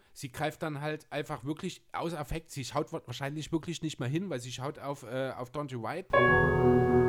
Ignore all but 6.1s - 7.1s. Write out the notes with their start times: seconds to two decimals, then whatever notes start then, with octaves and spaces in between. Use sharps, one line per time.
6.13 B2 C#5
6.28 E2
6.43 E2
6.58 B2
6.73 B2
6.87 B2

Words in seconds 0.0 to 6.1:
Sie greift dann halt einfach wirklich aus Affekt. Sie schaut wahrscheinlich wirklich nicht mehr hin, weil sie schaut auf, äh, auf Dante White,